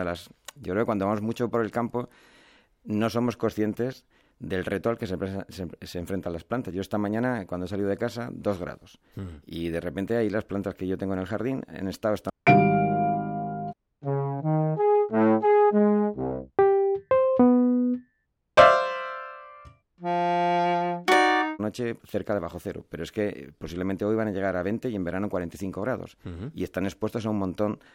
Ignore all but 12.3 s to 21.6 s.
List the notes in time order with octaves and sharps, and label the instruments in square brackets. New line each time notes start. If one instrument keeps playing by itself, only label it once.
[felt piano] G#1 G3 F5 D7
[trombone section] C#3
D#3
G#4
A2
G#4
G#3
C2
[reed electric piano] G4
C5
B3
[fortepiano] C5 D5 E5 F5
[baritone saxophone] F3
[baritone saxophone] D#4 [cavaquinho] F#4 D5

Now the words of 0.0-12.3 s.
las... Yo creo que cuando vamos mucho por el campo, no somos conscientes del reto al que se, se, enfrentan las plantas. Yo esta mañana, cuando he salido de casa, dos grados. Y de repente ahí las plantas que yo tengo en el jardín han estado esta